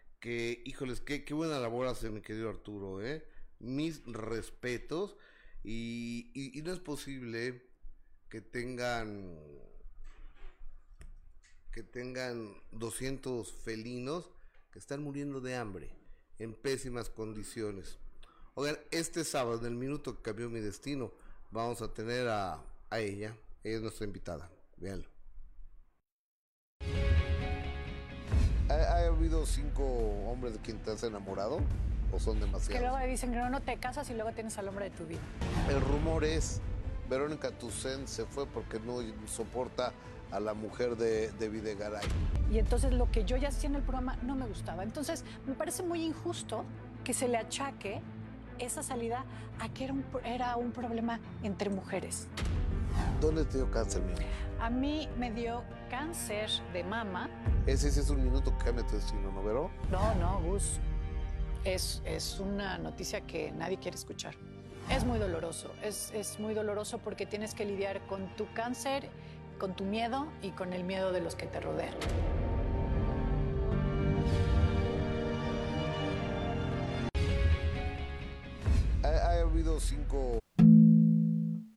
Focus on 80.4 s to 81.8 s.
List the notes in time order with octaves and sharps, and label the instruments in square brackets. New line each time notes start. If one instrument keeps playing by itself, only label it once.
[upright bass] E3 A3